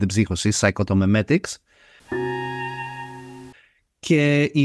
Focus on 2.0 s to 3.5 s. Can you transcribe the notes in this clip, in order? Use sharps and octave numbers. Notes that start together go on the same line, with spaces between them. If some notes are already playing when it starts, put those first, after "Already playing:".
C3 F#4 G#5 A#5 A6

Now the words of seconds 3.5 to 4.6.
και η